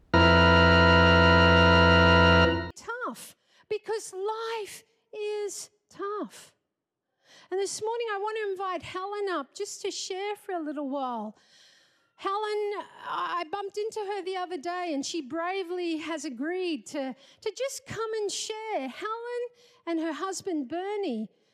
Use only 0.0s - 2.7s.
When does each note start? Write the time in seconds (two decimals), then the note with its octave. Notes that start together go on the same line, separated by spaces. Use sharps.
0.14 F2 E4 B4 A#5 F6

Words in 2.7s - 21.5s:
tough because life is tough. And this morning, I want to invite Helen up just to share for a little while. Helen, I bumped into her the other day and she bravely has agreed to, to just come and share. Helen and her husband Bernie